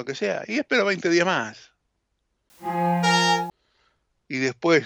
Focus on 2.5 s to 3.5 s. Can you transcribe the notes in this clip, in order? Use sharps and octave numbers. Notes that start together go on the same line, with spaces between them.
F3 G#5
A#4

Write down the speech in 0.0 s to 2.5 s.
que sea, y espero 20 días más.